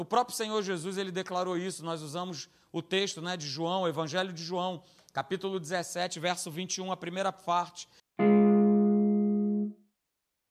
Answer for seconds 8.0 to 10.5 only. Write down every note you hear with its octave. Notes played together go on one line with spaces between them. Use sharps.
G#3 F4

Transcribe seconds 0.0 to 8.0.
próprio Senhor Jesus ele declarou isso, nós usamos o texto né, de João, o Evangelho de João, capítulo 17, verso 21, a primeira parte.